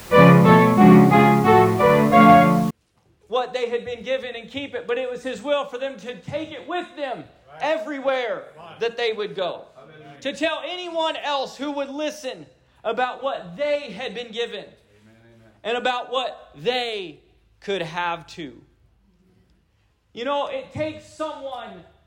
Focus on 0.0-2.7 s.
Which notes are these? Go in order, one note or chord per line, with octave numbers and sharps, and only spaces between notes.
C#3 F3 G#3 B4 D5
B2 A3 A4 C#5
C#3 F3 G#3 D4 F#4
C#3 G#3 F4 G#4
A2 F3 A3 F#4 A4
D3 F#3 A3 B4 D5
D3 F3 A3 C#5 F5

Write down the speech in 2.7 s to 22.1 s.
what they had been given and keep it, but it was His will for them to take it with them Right. everywhere that they would go. To tell anyone else who would listen about what they had been given Amen. Amen. and about what they could have too. You know, it takes someone